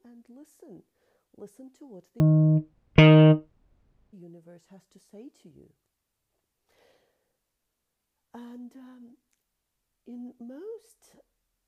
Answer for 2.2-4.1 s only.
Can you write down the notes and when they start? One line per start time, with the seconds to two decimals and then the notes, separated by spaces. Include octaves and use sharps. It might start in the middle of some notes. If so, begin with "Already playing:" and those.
Already playing: D#3
2.98 D#3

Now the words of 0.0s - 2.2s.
and listen. Listen to what the